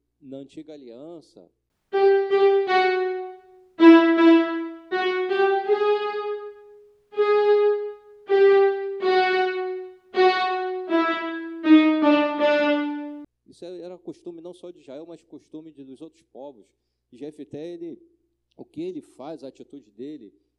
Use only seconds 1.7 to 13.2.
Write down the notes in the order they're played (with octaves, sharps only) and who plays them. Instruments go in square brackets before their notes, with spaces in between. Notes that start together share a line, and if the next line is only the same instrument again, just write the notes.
[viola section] G4
G4
F#4
E4
E4
F#4
G4
G#4
G#4
G4
F#4
F#4
E4
D#4
D4
D4